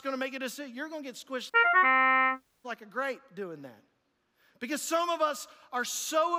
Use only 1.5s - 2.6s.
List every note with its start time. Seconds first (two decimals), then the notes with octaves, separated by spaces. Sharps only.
1.55 A#4
1.64 F5
1.74 F#4
1.84 C4